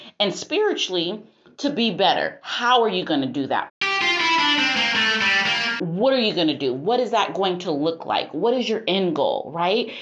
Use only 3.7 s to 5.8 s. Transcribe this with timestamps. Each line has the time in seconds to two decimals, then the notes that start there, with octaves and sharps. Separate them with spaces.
3.82 G4
4.02 F4
4.20 E4
4.39 D4
4.59 C4
4.77 A#3
4.96 A3
5.21 G3
5.46 A#3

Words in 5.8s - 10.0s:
What are you going to do? What is that going to look like? What is your end goal, right?